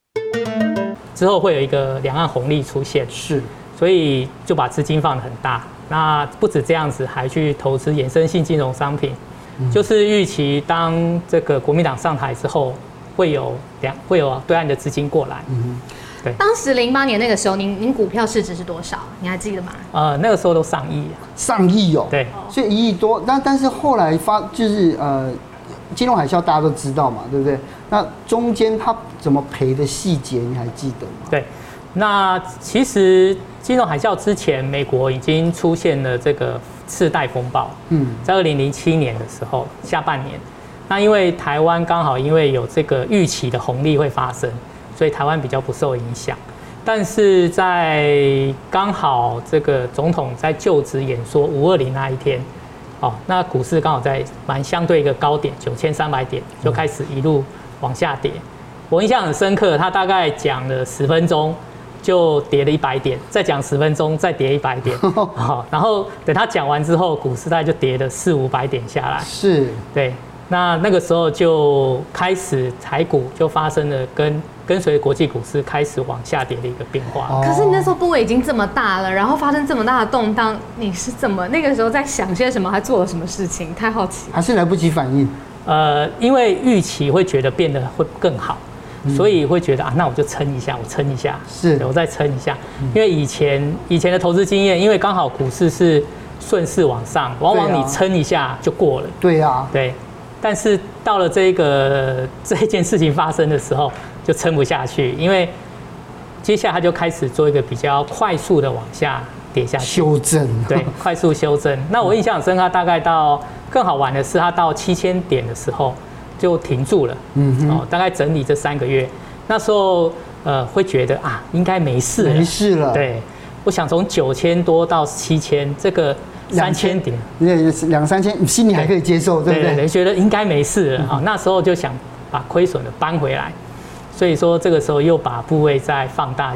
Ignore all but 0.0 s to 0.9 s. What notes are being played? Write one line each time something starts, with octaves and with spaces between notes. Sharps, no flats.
A4
A#3
A3
D#4
G3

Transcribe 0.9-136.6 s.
之后会有一个两岸红利出现，是，所以就把资金放得很大。那不止这样子，还去投资衍生性金融商品，嗯、就是预期当这个国民党上台之后，会有两会有对岸的资金过来。嗯，对。当时零八年那个时候，您您股票市值是多少？你还记得吗？呃，那个时候都上亿，上亿哦。对，所以一亿多。那但是后来发就是呃，金融海啸大家都知道嘛，对不对？那中间它怎么赔的细节你还记得吗？对，那其实。金融海啸之前，美国已经出现了这个次贷风暴。嗯，在二零零七年的时候，下半年，那因为台湾刚好因为有这个预期的红利会发生，所以台湾比较不受影响。但是在刚好这个总统在就职演说五二零那一天，哦，那股市刚好在蛮相对一个高点九千三百点，就开始一路往下跌。我印象很深刻，他大概讲了十分钟。就跌了一百点，再讲十分钟，再跌一百点，好，然后等他讲完之后，股市大概就跌了四五百点下来。是，对，那那个时候就开始台股就发生了跟跟随国际股市开始往下跌的一个变化。可是你那时候部位已经这么大了，然后发生这么大的动荡，你是怎么那个时候在想些什么，还做了什么事情？太好奇。还是来不及反应？呃，因为预期会觉得变得会更好。所以会觉得啊，那我就撑一下，我撑一下，是，我再撑一下。因为以前以前的投资经验，因为刚好股市是顺势往上，往往你撑一下就过了。对呀，对。但是到了这个这一件事情发生的时候，就撑不下去，因为接下来它就开始做一个比较快速的往下跌下去，修正。对， 快速修正。那我印象很深刻，大概到更好玩的是，它到七千点的时候就停住了。嗯哦，大概整理这三个月，那时候呃会觉得啊，应该没事了，没事了。对，我想从九千多到七千这个。三千点，那两三千，你心里还可以接受，对，对不对？对，觉得应该没事了啊。嗯、那时候就想把亏损的搬回来，所以说这个时候又把部位再放大。